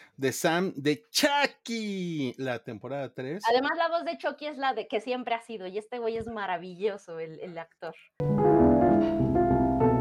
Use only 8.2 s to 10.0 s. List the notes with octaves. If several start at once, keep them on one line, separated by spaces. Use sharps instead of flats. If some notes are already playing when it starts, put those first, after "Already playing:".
Already playing: D3 B4
G#3
G#4
F4
E4
E2 D4
F4
G#3 E4
C2
F4
C2
B2 A4